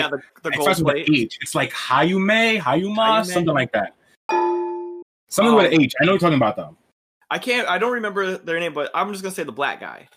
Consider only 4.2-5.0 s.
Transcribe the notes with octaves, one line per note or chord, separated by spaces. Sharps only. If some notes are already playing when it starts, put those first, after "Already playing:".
F4 D#5 A5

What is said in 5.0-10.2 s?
Something with Um, H. I know you're talking about though. I can't. I don't remember their name, but I'm just gonna say the black guy.